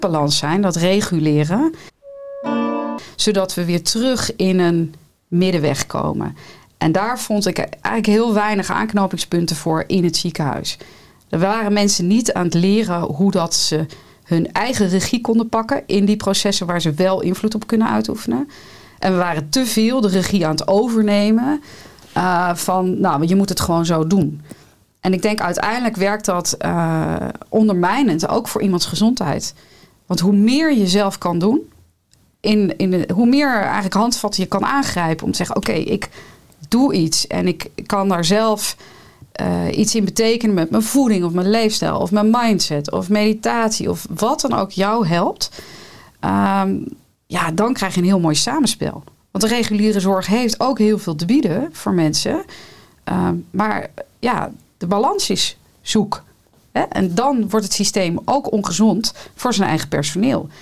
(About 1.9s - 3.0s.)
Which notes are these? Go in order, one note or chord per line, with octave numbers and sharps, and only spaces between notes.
C#5
A#3 D4 E4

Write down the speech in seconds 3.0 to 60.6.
Zodat we weer terug in een middenweg komen. En daar vond ik eigenlijk heel weinig aanknopingspunten voor in het ziekenhuis. Er waren mensen niet aan het leren hoe dat ze hun eigen regie konden pakken in die processen waar ze wel invloed op kunnen uitoefenen. En we waren te veel de regie aan het overnemen uh, van, nou, je moet het gewoon zo doen. En ik denk uiteindelijk werkt dat uh, ondermijnend ook voor iemands gezondheid. Want hoe meer je zelf kan doen, in, in hoe meer eigenlijk handvatten je kan aangrijpen om te zeggen: oké, ik doe iets en ik kan daar zelf uh, iets in betekenen met mijn voeding of mijn leefstijl of mijn mindset of meditatie of wat dan ook jou helpt. Um, ja, dan krijg je een heel mooi samenspel. Want de reguliere zorg heeft ook heel veel te bieden voor mensen. Uh, maar ja, de balans is zoek. Hè? En dan wordt het systeem ook ongezond voor zijn eigen personeel.